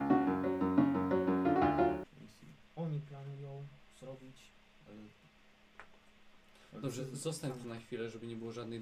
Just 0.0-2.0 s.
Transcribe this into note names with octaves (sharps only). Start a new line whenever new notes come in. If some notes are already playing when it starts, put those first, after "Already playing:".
Already playing: C#2
C#3 F#4
F#2
F#3
F#2
C#3
F#2
F#3
F#2
D3 F4
F#4
D2 F4
F#3 F4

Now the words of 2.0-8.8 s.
misji, oni planują zrobić? ale... ale Dobrze, co- zostań tu na chwilę, żeby nie było żadnych